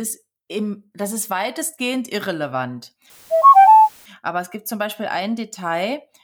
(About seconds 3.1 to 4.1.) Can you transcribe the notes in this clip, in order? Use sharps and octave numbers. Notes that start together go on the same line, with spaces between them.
E5
C#6
G5
A5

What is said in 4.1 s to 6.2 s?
Aber es gibt zum Beispiel ein Detail,